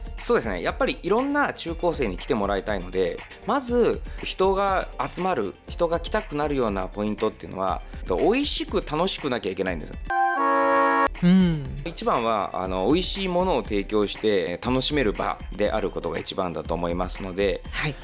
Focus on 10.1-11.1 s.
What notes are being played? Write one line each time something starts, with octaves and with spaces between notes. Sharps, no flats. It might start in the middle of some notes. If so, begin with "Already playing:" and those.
Already playing: F4 G5
C#4 E4 A#4 C#5